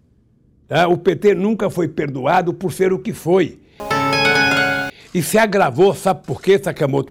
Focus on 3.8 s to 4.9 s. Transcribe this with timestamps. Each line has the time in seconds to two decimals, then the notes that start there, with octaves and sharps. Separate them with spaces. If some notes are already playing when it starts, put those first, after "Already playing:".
Already playing: G#3 C#4
3.90 C#3 A4
4.13 G#5
4.25 F#5
4.34 C#3 G#5
4.51 F5
4.57 F#5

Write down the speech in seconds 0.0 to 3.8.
Tá? O PT nunca foi perdoado por ser o que foi.